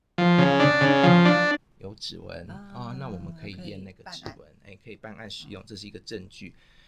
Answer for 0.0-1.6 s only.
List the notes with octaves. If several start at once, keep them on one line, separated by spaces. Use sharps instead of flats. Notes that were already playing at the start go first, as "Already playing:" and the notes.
F3
C#3
D4
C#3
F3
D4